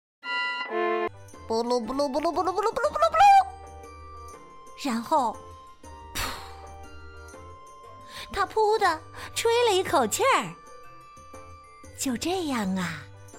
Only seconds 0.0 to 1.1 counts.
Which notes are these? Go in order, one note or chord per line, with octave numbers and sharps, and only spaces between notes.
B5 F6
A3 F4